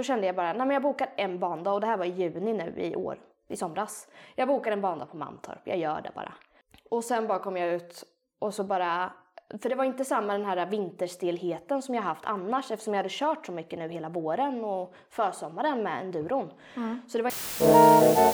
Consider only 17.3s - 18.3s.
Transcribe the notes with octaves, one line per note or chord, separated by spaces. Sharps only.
C#2 D#3 A3
A#4
B2
F#2 A3 F#5 A5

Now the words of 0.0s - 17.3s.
kände jag bara, nej men jag bokar en bandag och det här var i juni nu i år, i somras. Jag bokar en bandag på Mantorp, jag gör det bara. Och sen bara kom jag ut och så bara, för det var inte samma den här vinterstelheten som jag haft annars eftersom jag hade kört så mycket nu hela våren och försommaren med enduron. Så det var